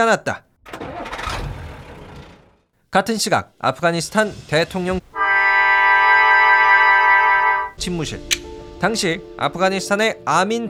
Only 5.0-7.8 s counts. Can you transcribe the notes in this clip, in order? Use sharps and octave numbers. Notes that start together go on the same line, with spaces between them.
D#4 G4 A4 B5